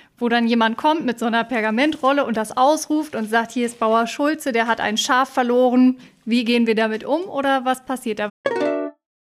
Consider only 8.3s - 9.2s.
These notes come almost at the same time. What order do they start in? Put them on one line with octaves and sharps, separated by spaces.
C#5 A#4 F#4 D4 E5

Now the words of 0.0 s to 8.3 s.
wo dann jemand kommt mit so einer Pergamentrolle und das ausruft und sagt, hier ist Bauer Schulze, der hat ein Schaf verloren. Wie gehen wir damit um oder was passiert da?